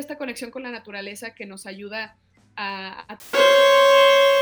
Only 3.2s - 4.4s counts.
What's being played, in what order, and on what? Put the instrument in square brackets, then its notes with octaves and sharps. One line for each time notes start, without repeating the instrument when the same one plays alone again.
[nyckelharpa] C5 C#5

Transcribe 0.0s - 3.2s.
esta conexión con la naturaleza que nos ayuda a,